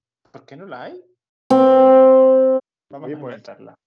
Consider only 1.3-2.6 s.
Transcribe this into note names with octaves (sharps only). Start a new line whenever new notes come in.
C4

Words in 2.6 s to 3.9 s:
Vamos a pues, inventarla.